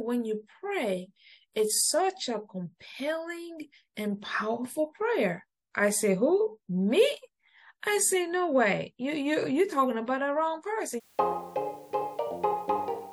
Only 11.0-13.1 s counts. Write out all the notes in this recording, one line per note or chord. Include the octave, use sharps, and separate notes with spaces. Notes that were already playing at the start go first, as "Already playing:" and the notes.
F2 G#4 C5
D3 G#4 C5
D3 G#4 C5
A#4 D5
F2
G#4 C5
G2 G#4 C5
G4 A#4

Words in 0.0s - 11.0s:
When you pray, it's such a compelling and powerful prayer. I say, who? Me? I say, no way. You, you, you're talking about a wrong person.